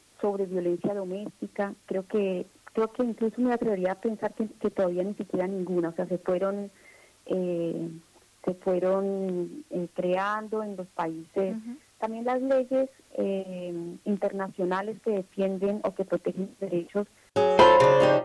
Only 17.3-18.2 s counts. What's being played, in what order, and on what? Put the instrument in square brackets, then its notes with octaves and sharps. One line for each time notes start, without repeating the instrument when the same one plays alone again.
[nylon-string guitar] F#3 G#4
[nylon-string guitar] F#3 D#4 F4 [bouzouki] A4 [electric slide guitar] C5 [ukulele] B5
[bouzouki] C#3 D4
[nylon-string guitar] F3 D#4 G4